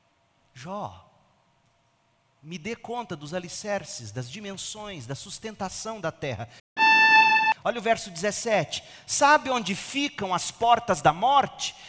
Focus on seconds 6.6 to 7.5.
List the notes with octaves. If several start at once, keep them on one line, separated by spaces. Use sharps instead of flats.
A5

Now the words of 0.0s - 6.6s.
Jó, me dê conta dos alicerces, das dimensões, da sustentação da terra.